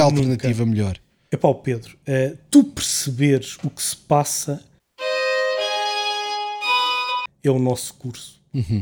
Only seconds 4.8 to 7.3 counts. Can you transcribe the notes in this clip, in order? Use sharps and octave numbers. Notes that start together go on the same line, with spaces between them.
C5 D#5
G#4 G#5
B4 D#6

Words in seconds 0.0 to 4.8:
é a nunca. alternativa melhor? Epá, ó Pedro, eh, tu perceberes o que se passa